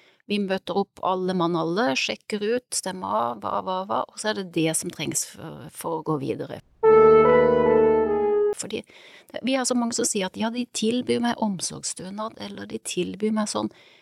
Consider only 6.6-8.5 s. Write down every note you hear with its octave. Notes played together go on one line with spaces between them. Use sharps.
D#2 D#3 A3 A4
B4
A4
G#4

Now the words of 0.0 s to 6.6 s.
Vi møter opp alle mann alle, sjekker ut, stemmer av, hva, hva, hva, og så er det det som trengs for, for å gå videre.